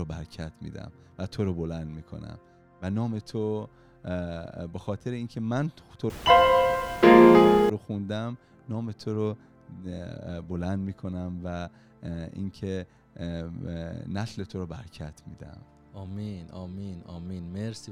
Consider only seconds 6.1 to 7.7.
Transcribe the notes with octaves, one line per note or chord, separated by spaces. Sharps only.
C5 F5 B5 F#7
F3 G#3 A#3
G#4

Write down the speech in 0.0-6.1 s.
برکت میدم و تو رو بلند می‌کنم. و نام تو به خاطر اینکه من تو